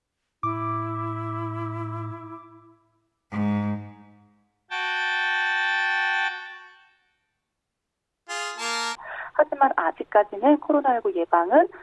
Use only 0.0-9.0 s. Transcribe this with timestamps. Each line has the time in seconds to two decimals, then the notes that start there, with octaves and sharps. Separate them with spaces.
0.43 A2 E4 D6
3.31 G#2
4.71 F#4 G5 A5
8.29 F4 G#4
8.58 A#3 A#4 A5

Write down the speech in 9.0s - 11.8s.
음. 하지만 아직까지는 코로나19 예방은